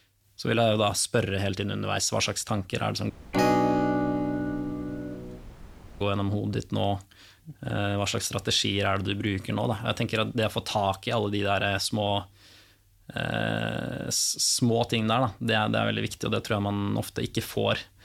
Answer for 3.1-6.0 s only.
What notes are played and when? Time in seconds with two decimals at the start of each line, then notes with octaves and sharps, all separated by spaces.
3.35 B1 D4 D#5 G#5